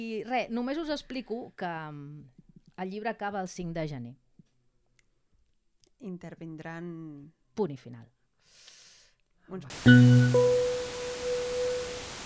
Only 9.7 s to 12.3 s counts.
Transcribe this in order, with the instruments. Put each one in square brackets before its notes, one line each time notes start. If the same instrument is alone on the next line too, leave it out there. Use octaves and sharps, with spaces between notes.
[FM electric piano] B2 B3 F#6
B4